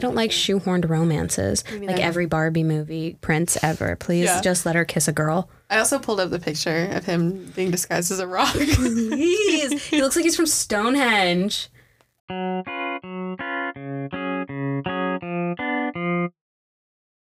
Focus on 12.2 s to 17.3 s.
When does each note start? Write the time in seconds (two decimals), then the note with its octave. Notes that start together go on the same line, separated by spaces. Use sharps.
12.30 F#3
12.67 C#4 F4 B4
13.04 F#3
13.39 C#4 F4 B4
13.76 C#3
14.13 F#3 C#4 G#4
14.49 C#3
14.86 F#3 C#4 G#4
15.22 F3
15.59 B3 D4
15.95 F3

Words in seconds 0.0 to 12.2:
I don't like shoehorned romances. Like every Barbie movie, Prince ever. Please Yeah. just let her kiss a girl. I also pulled up the picture of him being disguised as a rock. Please. he looks like he's from Stonehenge.